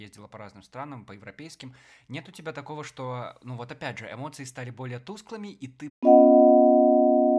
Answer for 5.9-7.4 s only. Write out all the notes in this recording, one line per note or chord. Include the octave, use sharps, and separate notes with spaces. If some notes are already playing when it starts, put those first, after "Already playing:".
B3 C#4 F4 D#5 F5 F#5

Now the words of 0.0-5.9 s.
ездила по разным странам, по европейским. Нет у тебя такого, что, ну вот опять же, эмоции стали более тусклыми, и ты